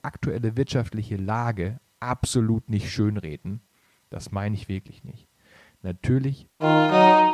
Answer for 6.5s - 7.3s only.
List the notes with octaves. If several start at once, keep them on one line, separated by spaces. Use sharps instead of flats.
D#3 F4
F#3 D#4